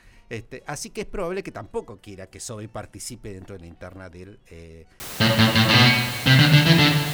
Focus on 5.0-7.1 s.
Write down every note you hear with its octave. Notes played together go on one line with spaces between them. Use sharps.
A2
A2
A2
A2
B2
C3
D3
D3
E3
D3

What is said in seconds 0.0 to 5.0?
Este, así que es probable que tampoco quiera que Sobi participe dentro de la interna eh,